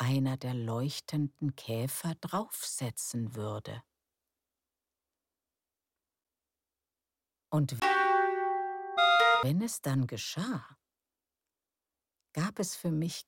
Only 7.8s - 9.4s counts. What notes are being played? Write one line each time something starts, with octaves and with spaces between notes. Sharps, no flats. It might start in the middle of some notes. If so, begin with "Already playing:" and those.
F#4 G4
F5 D#6
A#4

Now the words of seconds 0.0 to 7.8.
einer der leuchtenden Käfer draufsetzen würde. Und